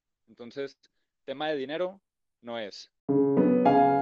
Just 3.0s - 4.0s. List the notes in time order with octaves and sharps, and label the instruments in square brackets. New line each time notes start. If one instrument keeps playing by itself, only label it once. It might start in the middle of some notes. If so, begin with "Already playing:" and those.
[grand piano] C#3
F#3 B3
C#3 F5 G#5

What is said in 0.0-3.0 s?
Entonces, tema de dinero no es.